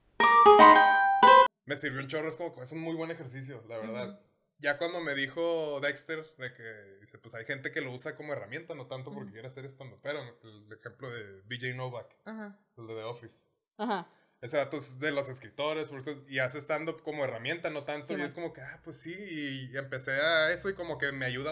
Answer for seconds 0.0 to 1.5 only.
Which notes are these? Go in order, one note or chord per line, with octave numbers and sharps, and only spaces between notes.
A#4 D6
G#4
D#4 F#5 B5 C6
G5
B4 C5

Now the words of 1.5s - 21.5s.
Me sirvió un chorro, es como, es un muy buen ejercicio, la verdad. Ya cuando me dijo Dexter de que, dice, pues hay gente que lo usa como herramienta, no tanto porque quiere hacer estando, pero el ejemplo de BJ Novak, Ajá. el de The Office. Ajá. Ese vato es de los escritores, y hace stand-up como herramienta, no tanto. Sí, y man. es como que, ah, pues sí, y empecé a eso y como que me ayuda